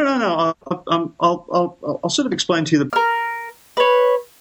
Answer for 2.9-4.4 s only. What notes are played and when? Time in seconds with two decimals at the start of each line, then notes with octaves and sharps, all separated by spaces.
2.93 A#4 F6
3.77 B4 C#5